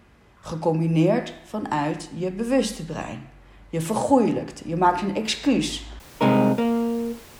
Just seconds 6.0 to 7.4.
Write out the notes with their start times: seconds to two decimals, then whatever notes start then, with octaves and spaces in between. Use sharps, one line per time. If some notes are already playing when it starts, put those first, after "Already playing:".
6.21 C2 C3 G#3 D#4 A#4
6.58 A#3